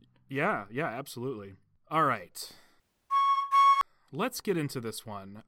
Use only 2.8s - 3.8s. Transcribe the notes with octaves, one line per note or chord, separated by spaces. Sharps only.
C#6
C#6